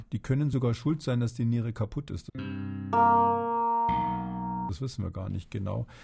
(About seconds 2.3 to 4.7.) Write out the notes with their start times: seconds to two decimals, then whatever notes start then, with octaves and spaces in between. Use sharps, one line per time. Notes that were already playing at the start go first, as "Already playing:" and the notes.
2.35 G2 C3
2.93 A#3
3.88 B1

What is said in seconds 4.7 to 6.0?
Das wissen wir gar nicht genau.